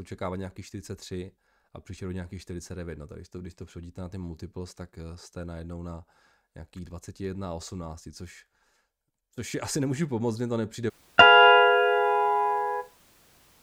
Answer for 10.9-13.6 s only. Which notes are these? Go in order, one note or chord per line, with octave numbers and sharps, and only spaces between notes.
G#4 B4 F5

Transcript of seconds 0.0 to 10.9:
očekává nějakých 43, a příští rok nějakých 49. No, takže to, když to přehodíte na ty multiples, tak eh, jste najednou na nějakých 21 a 18, což, což asi nemůžu pomoct, mě to nepřijde